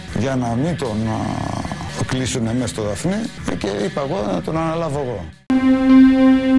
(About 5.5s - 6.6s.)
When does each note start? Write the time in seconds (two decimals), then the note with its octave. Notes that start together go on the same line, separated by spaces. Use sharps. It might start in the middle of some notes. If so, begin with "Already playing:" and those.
Already playing: C4
5.89 C4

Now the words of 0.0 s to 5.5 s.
για να μην τον α, κλείσουν μέσα στο Δαφνί και είπα εγώ να τον αναλάβω εγώ.